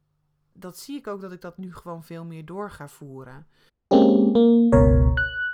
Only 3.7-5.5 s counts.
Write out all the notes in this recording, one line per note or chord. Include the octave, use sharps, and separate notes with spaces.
G#3 A#3 C4 C#4 G4
A#3
G1 C#2 B2 A#4 C#5
F#6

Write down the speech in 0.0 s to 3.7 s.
dat zie ik ook dat ik dat nu gewoon veel meer door ga voeren.